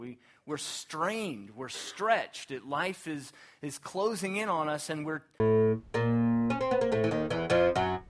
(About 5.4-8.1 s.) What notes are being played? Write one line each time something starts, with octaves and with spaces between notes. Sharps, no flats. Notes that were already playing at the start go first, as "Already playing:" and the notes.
Already playing: A2 A3
A#2 A#3
C#4
C4
B3
A#3
A2 A3
E3
D#2 D#3
E2 E3
F2 F3
F#2 F#3